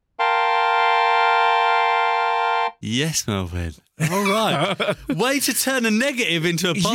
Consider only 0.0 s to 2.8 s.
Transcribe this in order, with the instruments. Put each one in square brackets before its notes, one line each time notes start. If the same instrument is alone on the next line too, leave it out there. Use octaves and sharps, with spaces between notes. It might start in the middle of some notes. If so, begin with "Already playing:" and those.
[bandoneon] A#4 F5 G5 A5 C6